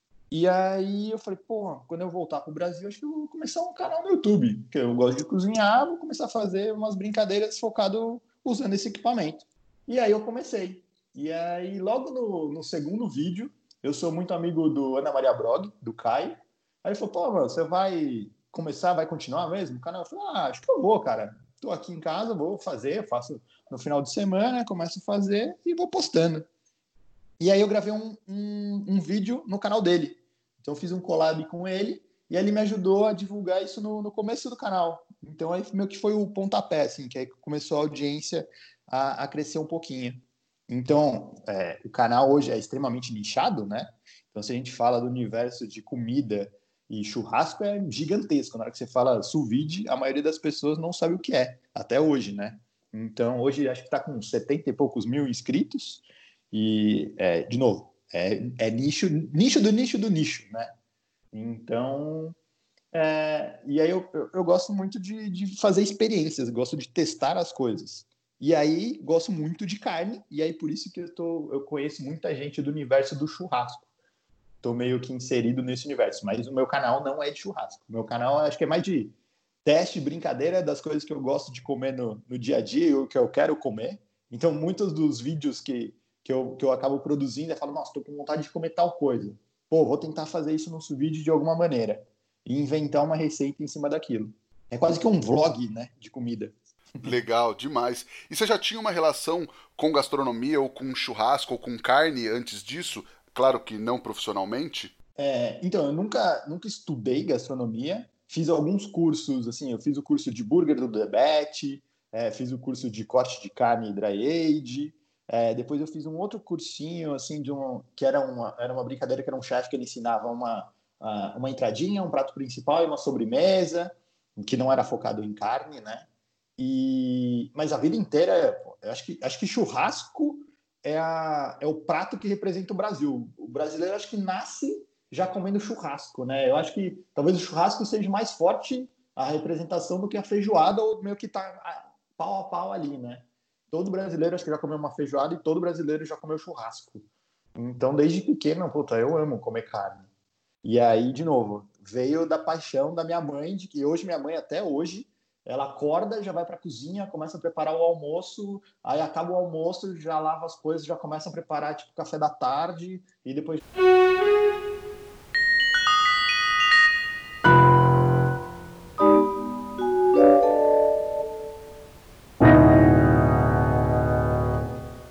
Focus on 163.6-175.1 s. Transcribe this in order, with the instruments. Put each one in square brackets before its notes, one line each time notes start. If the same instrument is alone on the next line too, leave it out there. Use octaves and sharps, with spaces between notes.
[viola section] F#4
G#4
[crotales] A#6
F#7
F#6
D#6
B6
D#7
F7
A#6
[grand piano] F1 F3 B5 F#6
[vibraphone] G#3 D#4 G4 D5 B5 D#6
B3
F#4 G#5
D4 G4 B4 C#5 D5 F5
A4 D5 D#5 A5
[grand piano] D1 B2 D#4 E4 A#6